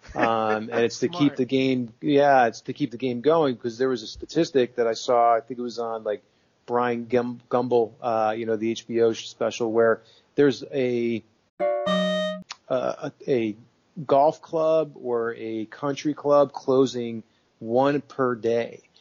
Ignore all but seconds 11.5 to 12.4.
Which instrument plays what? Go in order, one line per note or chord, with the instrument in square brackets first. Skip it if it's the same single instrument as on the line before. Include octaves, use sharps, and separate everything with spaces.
[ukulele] F#4 D5 F5
[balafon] F#3 D6 [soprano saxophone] D#5